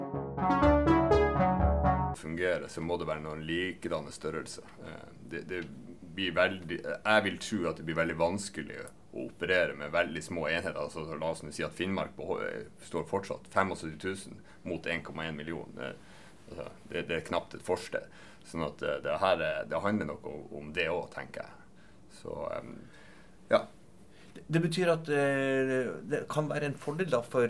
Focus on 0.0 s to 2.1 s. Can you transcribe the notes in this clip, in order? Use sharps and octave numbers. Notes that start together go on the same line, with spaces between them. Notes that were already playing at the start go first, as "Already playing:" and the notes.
Already playing: C#3 F#3
C#2
C#3 F#3
C#4
D2 D4
C#3 F#3 E4
D2 G#4
C#3 F#3
D2
C#3 F#3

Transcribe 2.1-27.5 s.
fungere, så må det være noen likedanne størrelser. Det, det blir veldig, jeg vil tro at det blir veldig vanskelig å operere med veldig små enheter. Altså, la oss si at Finnmark står fortsatt 75 000 mot 1,1 millioner. Altså, det, det, er knapt et forsted. Sånn at det, det, her, det handler noe om det òg, tenker jeg. Så ja. Det betyr at eh, det kan være en fordel da for